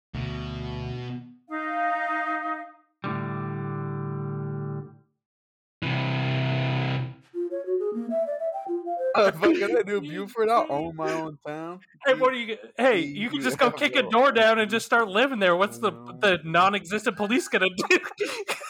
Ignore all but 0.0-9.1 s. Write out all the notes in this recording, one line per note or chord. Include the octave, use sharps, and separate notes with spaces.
D2 B2
D#4 F5
A2 D3 G3
C3 E3
F4
C#5
F#4
G#4
A#3
E5
D5
E5
G5
F4
F5
C5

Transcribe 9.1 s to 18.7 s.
to. Nobody. it. Fucking I do Buford. I'll own my own town. Hey, what are you? Hey, you can just go kick a door down and just start living there. What's the the non-existent police gonna do?